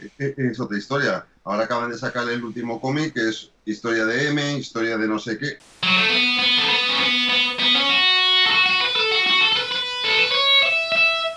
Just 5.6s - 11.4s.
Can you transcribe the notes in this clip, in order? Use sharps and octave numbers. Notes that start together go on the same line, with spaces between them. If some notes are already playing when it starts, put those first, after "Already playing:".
F#3
A3
B3
B3
A3
B3
C#4
B3
B3
B3
C#4
F#4
A4
F#4
F#4
B4
A4
F#4
F#4
A4
A4
B4
B4
A4
B4
C#5
E5
E5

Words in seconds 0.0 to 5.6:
es, otra historia. Ahora acaban de sacar el último cómic, que es historia de M, historia de no sé qué.